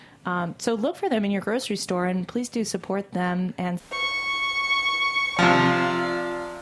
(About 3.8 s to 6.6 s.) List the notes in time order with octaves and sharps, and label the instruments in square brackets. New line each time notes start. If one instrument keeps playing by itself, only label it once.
[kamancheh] C#6
[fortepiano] C3 F3 [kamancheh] F4 D5